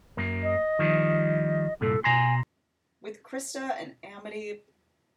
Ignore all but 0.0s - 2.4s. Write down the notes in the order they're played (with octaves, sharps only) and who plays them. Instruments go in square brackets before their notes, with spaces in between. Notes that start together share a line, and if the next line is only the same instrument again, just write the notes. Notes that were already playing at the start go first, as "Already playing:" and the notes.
[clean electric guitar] F#2 A#3
[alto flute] D#5
[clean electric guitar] D#3 F3 G3
[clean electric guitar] C2 G2 A#2 [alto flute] A4
[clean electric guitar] B2 A#5 C6 [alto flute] G#5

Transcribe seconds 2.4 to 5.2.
with Krista and Amity,